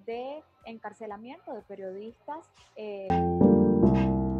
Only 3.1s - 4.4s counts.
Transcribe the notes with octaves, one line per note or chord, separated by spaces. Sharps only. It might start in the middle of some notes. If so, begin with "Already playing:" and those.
Already playing: F2 G5
D3 G3 A#3
C2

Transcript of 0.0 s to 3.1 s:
de encarcelamiento de periodistas